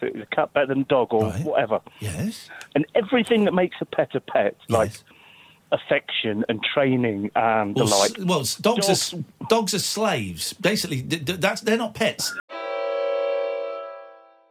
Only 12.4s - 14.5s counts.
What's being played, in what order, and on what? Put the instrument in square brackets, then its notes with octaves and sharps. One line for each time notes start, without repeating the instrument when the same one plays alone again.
[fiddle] E4 G4 [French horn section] A#4 C5 C#5